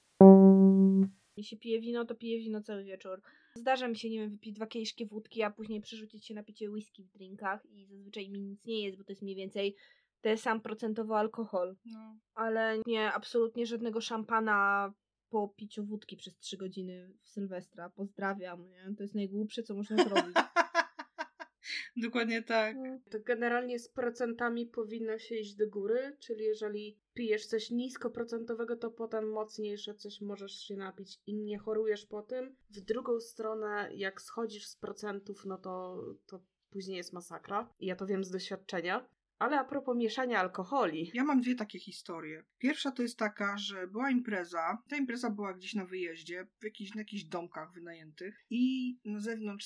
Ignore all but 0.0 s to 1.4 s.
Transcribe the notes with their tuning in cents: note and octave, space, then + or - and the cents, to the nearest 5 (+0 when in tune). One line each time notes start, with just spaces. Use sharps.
G3 -30